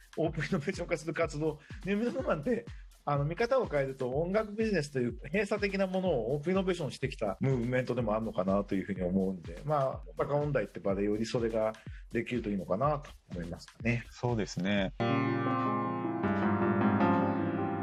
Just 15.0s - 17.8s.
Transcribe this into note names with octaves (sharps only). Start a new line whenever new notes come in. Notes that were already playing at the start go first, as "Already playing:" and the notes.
Already playing: A#2 G3 A#3
C#3
F4
C4
G#3
F3
E4
G2 G#3
G#2 F3
G2 A#2
G#2 C4
F3 C#4
G3
E3
G4